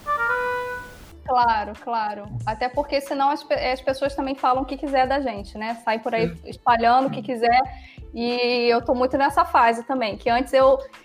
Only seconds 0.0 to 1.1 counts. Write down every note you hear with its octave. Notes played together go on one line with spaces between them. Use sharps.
D5
A#4
B4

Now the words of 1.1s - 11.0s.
Claro, claro. Até porque senão as, as pessoas também falam o que quiser da gente, né? Sai por aí espalhando o que quiser. E eu tô muito nessa fase também, que antes eu